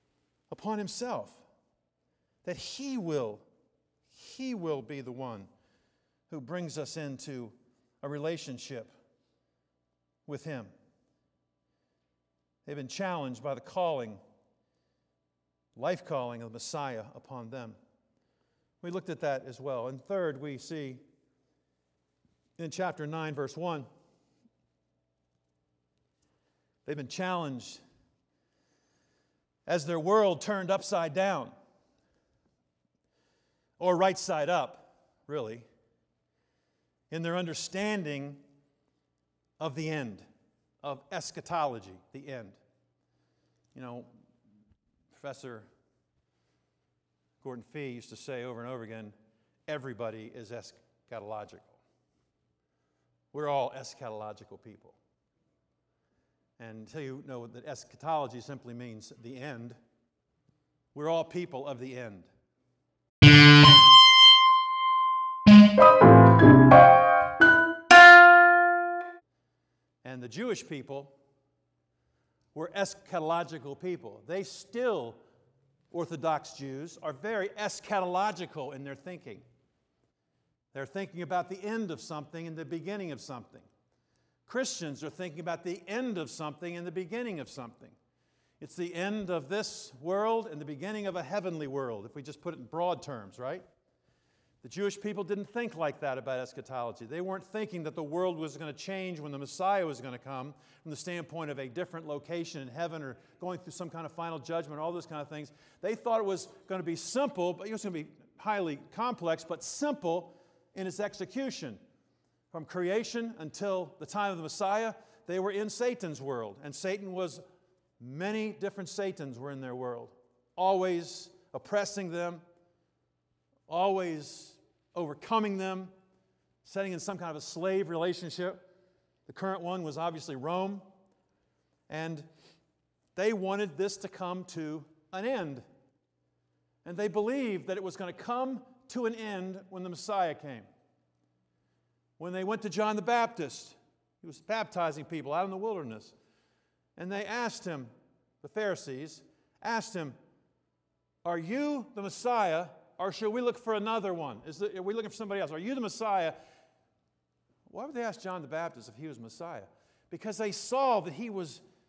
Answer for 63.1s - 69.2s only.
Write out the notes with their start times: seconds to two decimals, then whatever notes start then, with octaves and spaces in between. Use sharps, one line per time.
63.23 D3
63.65 C6
65.47 G#3
65.78 C5 D#5 B5 D#6
66.01 A2 E3 C4 F4 G4
66.39 A#1 C3 E4 G#6
66.71 C5 D#5 F5 G5 C#6
67.40 E4 F#6
67.91 F4